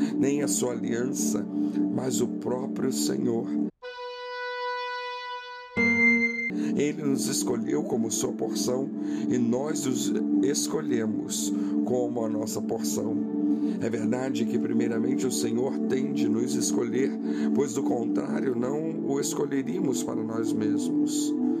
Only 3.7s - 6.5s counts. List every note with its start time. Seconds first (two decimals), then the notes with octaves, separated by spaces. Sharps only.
3.84 B4
5.77 A#3 C7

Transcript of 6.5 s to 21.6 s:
Ele nos escolheu como sua porção e nós os escolhemos como a nossa porção. É verdade que, primeiramente, o Senhor tem de nos escolher, pois do contrário, não o escolheríamos para nós mesmos.